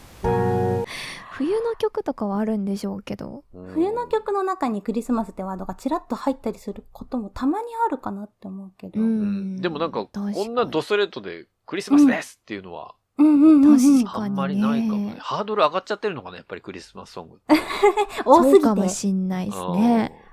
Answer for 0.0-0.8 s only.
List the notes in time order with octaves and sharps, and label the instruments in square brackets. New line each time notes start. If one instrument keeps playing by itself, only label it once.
[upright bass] G2 B2 [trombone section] F#3 [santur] A#4 D#5 G#5